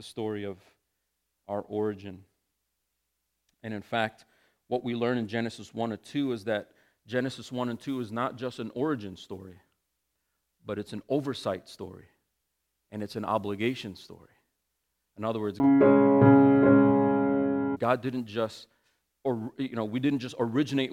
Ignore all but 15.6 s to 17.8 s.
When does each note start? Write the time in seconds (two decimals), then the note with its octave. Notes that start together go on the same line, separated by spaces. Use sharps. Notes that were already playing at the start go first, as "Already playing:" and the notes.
Already playing: C#3
15.81 G#3 C#4
16.21 C#3
16.63 G#3 C#4